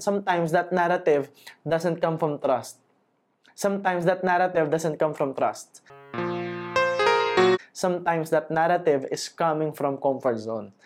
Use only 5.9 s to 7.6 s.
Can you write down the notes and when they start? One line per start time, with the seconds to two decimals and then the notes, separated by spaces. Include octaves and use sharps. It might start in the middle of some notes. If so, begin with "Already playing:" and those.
Already playing: C#3
6.14 A#2 F3
6.76 C5
6.99 G#4
7.06 A#4
7.37 A#2 F#3 F#4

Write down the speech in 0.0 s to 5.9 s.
Sometimes that narrative doesn't come from trust. Sometimes that narrative doesn't come from trust.